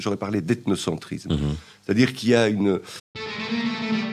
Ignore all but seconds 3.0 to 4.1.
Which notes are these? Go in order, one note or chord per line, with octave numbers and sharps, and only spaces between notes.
A3
G#3
A3
A#3
A3
A3
G3